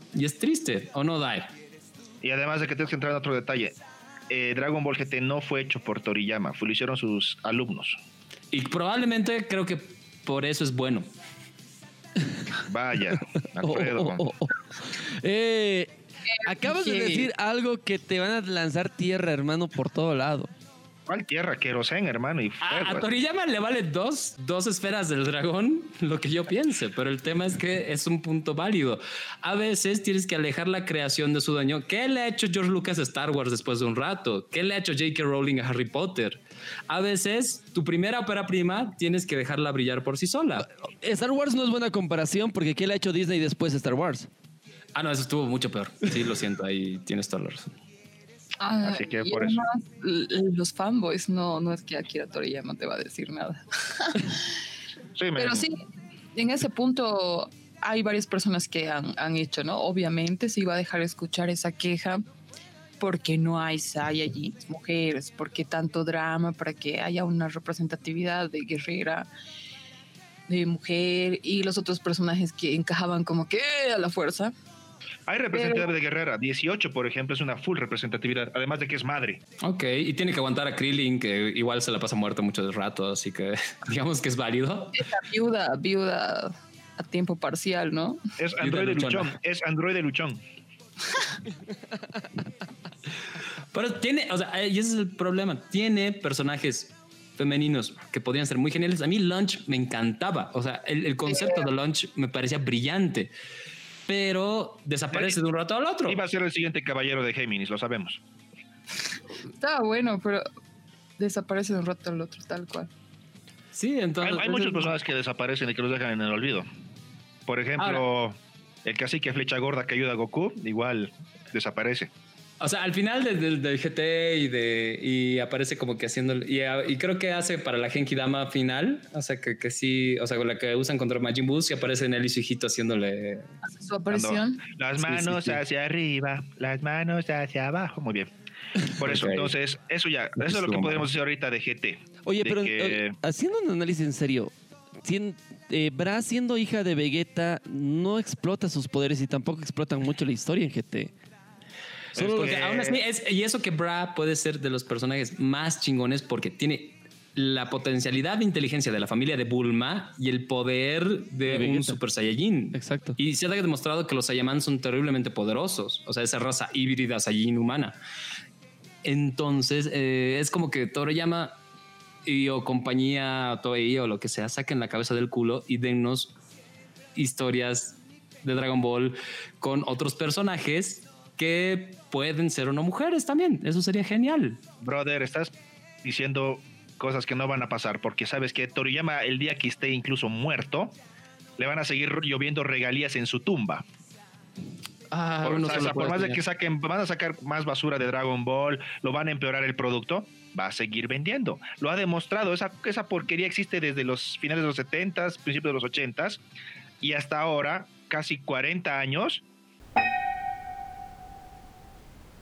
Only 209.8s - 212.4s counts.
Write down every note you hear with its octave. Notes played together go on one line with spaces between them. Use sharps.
F#5 G5 A#6 D#7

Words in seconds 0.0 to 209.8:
Y es triste, ¿o no, Dai? Y además de que tienes que entrar en otro detalle, eh, Dragon Ball GT no fue hecho por Toriyama, lo hicieron sus alumnos. Y probablemente creo que por eso es bueno. Vaya, Alfredo. Oh, oh, oh, eh, acabas de decir algo que te van a lanzar tierra, hermano, por todo lado. ¿Cuál tierra? Querosén, hermano. Y a, Toriyama le vale dos, dos esferas del dragón, lo que yo piense, pero el tema es que es un punto válido. A veces tienes que alejar la creación de su dueño. ¿Qué le ha hecho George Lucas a Star Wars después de un rato? ¿Qué le ha hecho J.K. Rowling a Harry Potter? A veces tu primera ópera prima tienes que dejarla brillar por sí sola. Star Wars no es buena comparación porque ¿qué le ha hecho Disney después de Star Wars? Ah, no, eso estuvo mucho peor. Sí, lo siento, ahí tienes toda la razón. Ah, Así que por eso. Los fanboys no, no es que Akira Toriyama te va a decir nada. Pero sí, en ese punto hay varias personas que han, han, hecho, ¿no? Obviamente se iba a dejar escuchar esa queja porque no hay allí mujeres, porque tanto drama para que haya una representatividad de guerrera, de mujer y los otros personajes que encajaban como que a la fuerza. Hay representatividad de Guerrera. 18, por ejemplo, es una full representatividad, además de que es madre. Ok, y tiene que aguantar a Krillin, que igual se la pasa muerta mucho rato, así que digamos que es válido. Es viuda, viuda a tiempo parcial, ¿no? Es Android de Luchón. Es Android de Luchón. Pero tiene, o sea, y ese es el problema. Tiene personajes femeninos que podían ser muy geniales. A mí Lunch me encantaba. O sea, el, el concepto de Lunch me parecía brillante pero desaparece de un rato al otro. Iba a ser el siguiente caballero de Géminis, lo sabemos. Estaba bueno, pero desaparece de un rato al otro, tal cual. Sí, entonces. Hay, muchos personajes que desaparecen y que los dejan en el olvido. Por ejemplo, el cacique flecha gorda que ayuda a Goku, igual desaparece. O sea, al final del, GT y de y aparece como que haciendo y, y, creo que hace para la Genki Dama final, o sea que, que sí, o sea, con la que usan contra Majin Buu y aparece en él y su hijito haciéndole su aparición. Las manos hacia arriba, las manos hacia abajo, muy bien. Por eso, entonces, eso ya, eso es lo que podemos decir ahorita de GT. Oye, pero eh, haciendo un análisis en serio, eh, Bra siendo hija de Vegeta no explota sus poderes y tampoco explotan mucho la historia en GT y eso que Bra puede ser de los personajes más chingones porque tiene la potencialidad de inteligencia de la familia de Bulma y el poder de, un Super Saiyajin. Exacto. Y se ha demostrado que los Saiyamans son terriblemente poderosos. O sea, esa raza híbrida Saiyajin humana. Entonces, eh, es como que Toriyama y o compañía Toei o lo que sea saquen la cabeza del culo y dennos historias de Dragon Ball con otros personajes que pueden ser o no mujeres también. Eso sería genial. Brother, estás diciendo cosas que no van a pasar porque sabes que Toriyama el día que esté incluso muerto, le van a seguir lloviendo regalías en su tumba. Ah, por, por más de que saquen, van a sacar más basura de Dragon Ball, lo van a empeorar el producto, va a seguir vendiendo. Lo ha demostrado, esa, esa porquería existe desde los finales de los 70, principios de los 80 y hasta ahora, casi 40 años,